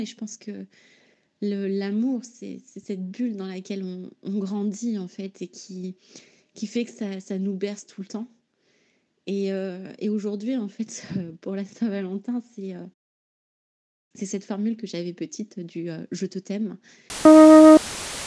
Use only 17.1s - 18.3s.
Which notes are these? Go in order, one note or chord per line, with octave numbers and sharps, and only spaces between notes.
D#4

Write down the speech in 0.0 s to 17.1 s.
Et je pense que l'amour c'est cette bulle dans laquelle on, on, grandit en fait et qui qui fait que ça, ça nous berce tout le temps. Et, et aujourd'hui, en fait, pour la Saint-Valentin, c'est c'est cette formule que j'avais petite du euh, je te t'aime